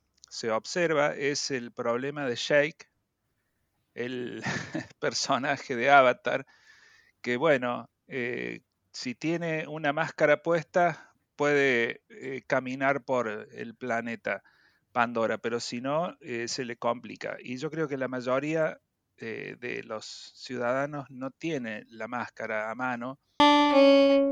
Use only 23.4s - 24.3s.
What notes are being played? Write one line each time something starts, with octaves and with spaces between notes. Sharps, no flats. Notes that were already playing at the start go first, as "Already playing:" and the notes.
Already playing: D4
C#4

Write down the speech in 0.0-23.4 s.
se observa es el problema de shake, el personaje de Avatar, que bueno, eh, si tiene una máscara puesta, puede caminar por el planeta Pandora, pero si no, eh, se le complica. Y yo creo que la mayoría de los ciudadanos no tiene la máscara a mano